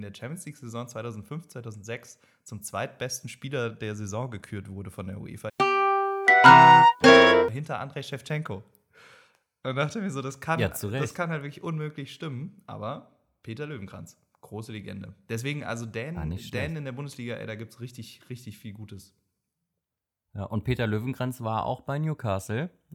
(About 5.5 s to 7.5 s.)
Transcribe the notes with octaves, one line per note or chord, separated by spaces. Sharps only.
G4
B4 E5 F#5 B6
C3 E3 A#5 B5 F6 F#6
F2 C4 E4 A#4 C#5